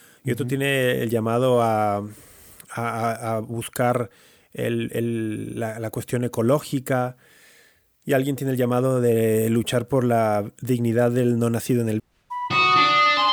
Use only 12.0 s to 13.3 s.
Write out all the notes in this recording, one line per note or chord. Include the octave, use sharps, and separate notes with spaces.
B5
F#4 D#6
D4
G#5 C6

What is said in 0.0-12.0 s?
y otro tiene el llamado a, a, buscar el, la, la, cuestión ecológica, y alguien tiene el llamado de luchar por la dignidad del no nacido en el